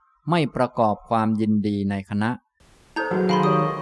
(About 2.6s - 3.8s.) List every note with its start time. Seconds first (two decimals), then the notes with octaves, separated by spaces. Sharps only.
2.96 D#4 A4 C5 A#5 G6
3.11 F#3 G#3 B4 F#5
3.29 D#3 F5 G#5 B5 C6
3.43 G4 C#5 D#6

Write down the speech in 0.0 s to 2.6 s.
ไม่ประกอบความยินดีในคณะ